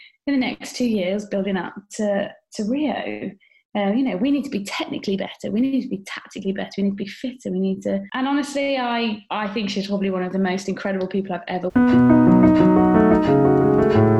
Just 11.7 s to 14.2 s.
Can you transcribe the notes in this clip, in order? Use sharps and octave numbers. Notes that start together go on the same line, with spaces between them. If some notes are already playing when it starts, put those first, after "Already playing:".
B3
B2
D#4
F#3
D#4
F#3
F#4
A3
D#4
C#3
F#4
G#3
A3
A2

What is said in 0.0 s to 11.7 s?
in the next two years building up to, to Rio? Uh, you know, we need to be technically better. We need to be tactically better. We need to be fitter. We need to. And honestly, I I think she's probably one of the most incredible people I've ever